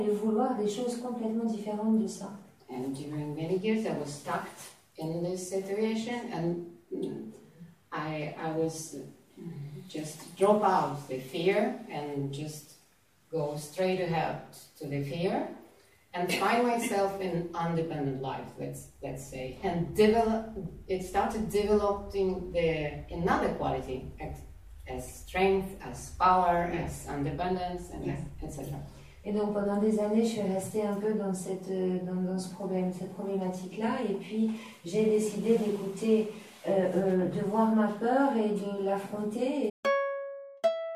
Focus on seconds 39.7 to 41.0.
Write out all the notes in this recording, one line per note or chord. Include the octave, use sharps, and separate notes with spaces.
C#5
E5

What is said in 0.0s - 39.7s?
et vouloir des choses complètement différentes de ça. And during many years, I was stuck in this situation, and mm, I I was just drop out the fear and just go straight ahead to the fear and find myself in independent life let's let's say and develop it started developing the another quality as, as strength as power as independence and Yes. etc Et donc pendant des années, je suis restée un peu dans cette, dans, dans ce problème, cette problématique-là. Et puis j'ai décidé d'écouter, de voir ma peur et de l'affronter.